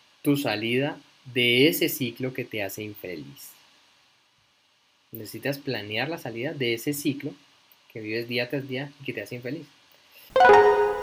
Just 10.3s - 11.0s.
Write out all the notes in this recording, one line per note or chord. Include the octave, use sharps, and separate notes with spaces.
G#4 B4 C5 F#5 A#5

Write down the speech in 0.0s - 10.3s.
tu salida de ese ciclo que te hace infeliz. Necesitas planear la salida de ese ciclo que vives día tras día y que te hace infeliz.